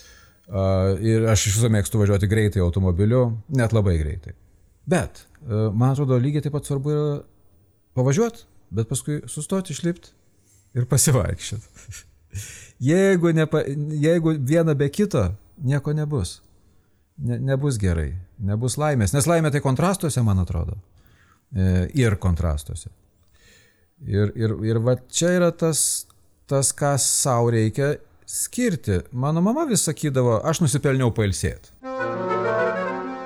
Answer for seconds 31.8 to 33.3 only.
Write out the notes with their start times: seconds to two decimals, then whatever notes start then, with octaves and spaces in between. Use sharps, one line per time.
31.83 C4
31.99 A#2 B4
32.13 F#3
32.28 A#2 A4
32.44 A3 A#4
32.57 F#3 B4
32.65 A#4
32.74 F#3 C#5
32.84 C5
32.89 C4
33.04 C4